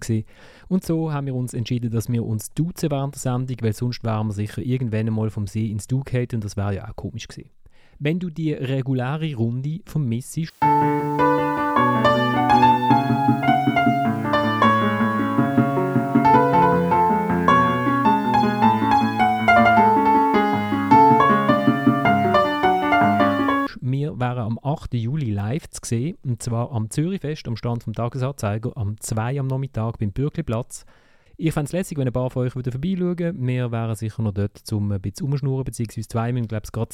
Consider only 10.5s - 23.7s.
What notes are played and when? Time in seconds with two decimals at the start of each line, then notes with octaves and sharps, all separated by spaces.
10.62 D3 A4
10.81 D3
11.00 D3
11.19 D4 B4
11.38 D4
11.57 D4
11.76 B2 C#5
11.95 A3
12.05 D5
12.14 B2
12.34 D4 F#5
12.50 B2 G#5
12.62 A5
12.71 B2
12.90 C#3 G#5
13.10 C#3
13.28 C#3
13.43 F5
13.48 C#3 F#5
13.67 C#3
13.76 F5
13.86 C#3
14.05 A2
14.24 D4
14.33 D5
14.43 A2
14.62 A2 C#5
14.81 G#3
15.00 A2
15.19 C#4
15.38 C#3
15.58 C#3
15.77 F#3
15.95 C#3
16.15 C#3
16.25 A4
16.34 C#3 B4
16.53 F3 A4
16.62 B4
16.72 F2
16.91 F3 A4
17.10 G#3
17.29 F2
17.48 B2 C#5
17.67 B2
17.86 C#4
18.05 G#3 A5
18.24 B2
18.34 G#5
18.43 G#3
18.62 A2 A5
18.82 C#4
18.91 G#5
19.01 A2
19.19 A2 F#5
19.39 A2
19.48 F5
19.56 A2 D5
19.65 F5
19.77 G#3 A4
19.96 C#4
20.05 A4
20.15 C#4
20.34 G#3 G#4
20.53 G#2
20.72 C#4
20.91 C#3 A4
21.10 C#3
21.20 C#5
21.29 G#3
21.49 C#3 D5
21.67 C#3
21.87 C#3
22.05 G#2 F5
22.24 F#3
22.34 D5
22.44 D4
22.63 F#3 F#5
22.82 D4
22.92 F5
23.01 G#2
23.20 C#4 D5
23.39 C#4
23.48 C#5